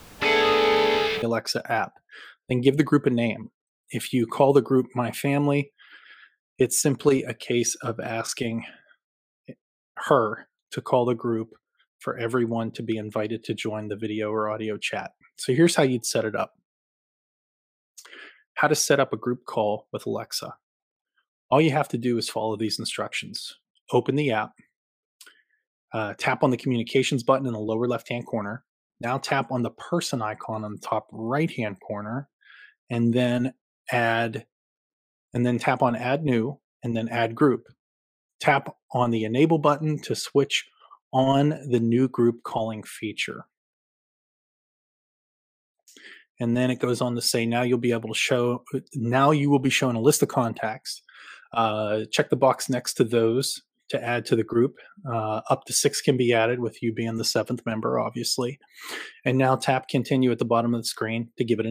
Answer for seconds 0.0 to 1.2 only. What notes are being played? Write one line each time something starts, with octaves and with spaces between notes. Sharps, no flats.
G3 A3 B3 D4 G#4 A4 F#5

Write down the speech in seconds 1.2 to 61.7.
Alexa app. Then give the group a name. If you call the group My Family, it's simply a case of asking her to call the group for everyone to be invited to join the video or audio chat. So here's how you'd set it up how to set up a group call with Alexa. All you have to do is follow these instructions. Open the app, uh, tap on the communications button in the lower left hand corner. Now tap on the person icon on the top right hand corner, and then add, and then tap on add new, and then add group. Tap on the enable button to switch on the new group calling feature. And then it goes on to say, now you'll be able to show, now you will be shown a list of contacts. Uh, check the box next to those to add to the group. Uh, up to six can be added, with you being the seventh member, obviously. And now tap continue at the bottom of the screen to give it a